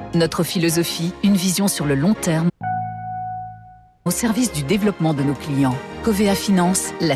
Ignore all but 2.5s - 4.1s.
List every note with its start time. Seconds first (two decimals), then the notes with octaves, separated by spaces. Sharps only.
2.61 A1 F#5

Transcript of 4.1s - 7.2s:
au service du développement de nos clients. Covea Finance, la